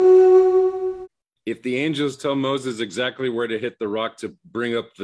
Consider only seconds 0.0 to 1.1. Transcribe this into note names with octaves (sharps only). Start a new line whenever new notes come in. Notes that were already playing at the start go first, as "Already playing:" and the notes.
Already playing: F#4